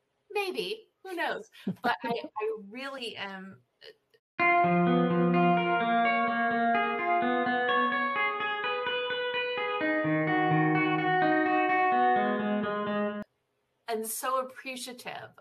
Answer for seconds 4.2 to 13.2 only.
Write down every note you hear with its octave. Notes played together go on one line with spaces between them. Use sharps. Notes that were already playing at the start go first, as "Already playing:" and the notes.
F4
F3
B3
F3
F4
A#4
A#3
C#5
A#3
A#3
G#4
F4
B3
B3
C#5
C#5
G#4
G#4
B4
B4
B4
B4
G#4
D#4
D#3
F#4
D#3
F#4
F#4
D#4
F#4
F#4
B3
G#3
G#3
G#3
G#3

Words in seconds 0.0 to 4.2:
Maybe. Who knows? But I, I really am